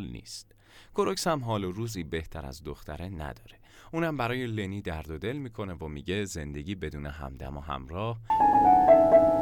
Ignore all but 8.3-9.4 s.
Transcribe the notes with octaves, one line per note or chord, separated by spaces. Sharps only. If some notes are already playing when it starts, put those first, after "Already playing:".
Already playing: A5
G#5
G#5
F#5
E5
E5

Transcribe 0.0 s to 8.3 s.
نیست. کروکس هم حال و روزی بهتر از دختره نداره. اونم برای لنی درد و دل می‌کنه و میگه زندگی بدون همدم و همراه